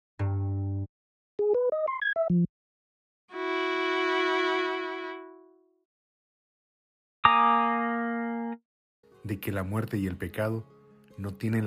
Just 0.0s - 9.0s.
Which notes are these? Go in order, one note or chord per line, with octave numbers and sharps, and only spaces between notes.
G2
G#4
B4
D#5
C6
G#6
E5
F3
E4 F#4
A#3 G#5 A#5 D6 D#6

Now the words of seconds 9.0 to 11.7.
de que la muerte y el pecado no tienen